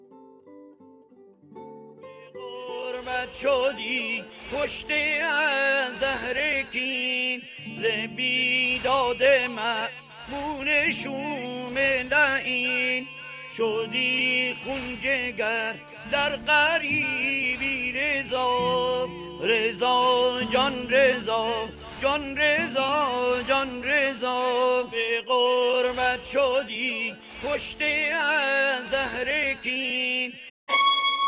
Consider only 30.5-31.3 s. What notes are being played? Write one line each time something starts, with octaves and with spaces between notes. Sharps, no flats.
C#6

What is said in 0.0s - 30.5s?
شدی پشت از زهر کین ز بیداد مأمون شوم لعین. شدی خون جگر در غریبی رضا رضا جان رضا جان رضا جان رضا به قربت شدی پشت از زهر کین